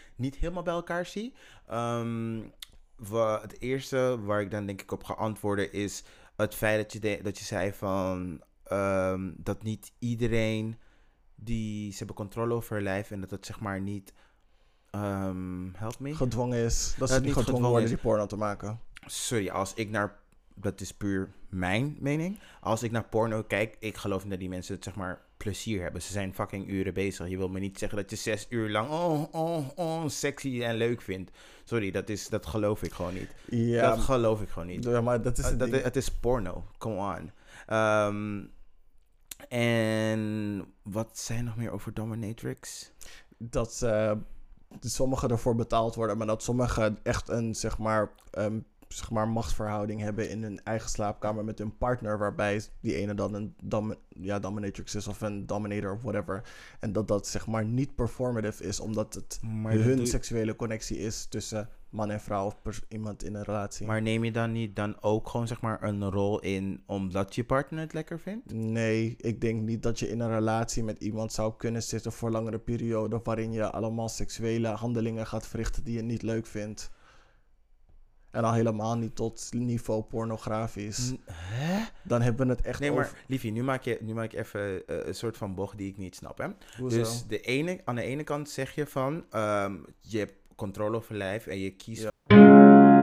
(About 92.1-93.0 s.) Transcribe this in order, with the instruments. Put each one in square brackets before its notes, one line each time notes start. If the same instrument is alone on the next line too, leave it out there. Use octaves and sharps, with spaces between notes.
[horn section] C#3 F#3 C#4 F4 [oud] G#3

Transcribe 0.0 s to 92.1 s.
niet helemaal bij elkaar zie. Ehm, het eerste waar ik dan denk ik op ga antwoorden is het feit dat je, de- dat je zei van ehm, dat niet iedereen die ze hebben controle over hun lijf en dat het zeg maar niet ehm help me. Gedwongen is, dat Dat ze het niet gedwongen gedwongen worden die porno te maken. Sorry, als ik naar. Dat is puur mijn mening. Als ik naar porno kijk, ik geloof niet dat die mensen het zeg maar plezier hebben. Ze zijn fucking uren bezig. Je wil me niet zeggen dat je zes uur lang oh, oh, oh, sexy en leuk vindt. Sorry, dat, is, dat geloof ik gewoon niet. Ja, dat geloof ik gewoon niet. ja, maar dat is het dat, ding. het is porno, come on. Ehm, en wat zijn nog meer over Dominatrix? dat eh, sommigen ervoor betaald worden, maar dat sommigen echt een zeg maar, ehm, zeg maar machtsverhouding hebben in hun eigen slaapkamer met hun partner, waarbij die ene dan een dom ja, dominatrix is of een dominator of whatever. En dat dat zeg maar niet performative is, omdat het Maar, hun doe seksuele connectie is tussen man en vrouw of iemand in een relatie. maar neem je dan niet dan ook gewoon zeg maar een rol in omdat je partner het lekker vindt? Nee, ik denk niet dat je in een relatie met iemand zou kunnen zitten voor langere perioden waarin je allemaal seksuele handelingen gaat verrichten die je niet leuk vindt. En al helemaal niet tot niveau pornografisch. Hè? Dan hebben we het echt Nee, maar over... liefie, nu maak je, nu maak je even eh, een soort van bocht die ik niet snap. Hè? Hoezo? Dus de ene, aan de ene kant zeg je van, ehm, je hebt controle over lijf en je kiest Ja.